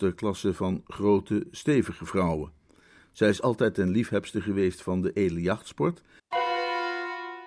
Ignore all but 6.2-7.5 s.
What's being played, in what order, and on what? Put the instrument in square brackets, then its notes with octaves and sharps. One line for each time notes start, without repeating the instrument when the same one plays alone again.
[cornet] F4 [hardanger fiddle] F#4 [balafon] B4 F5 [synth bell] B5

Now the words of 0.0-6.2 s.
de klasse van grote, stevige vrouwen. Zij is altijd een liefhebster geweest van de edele jachtsport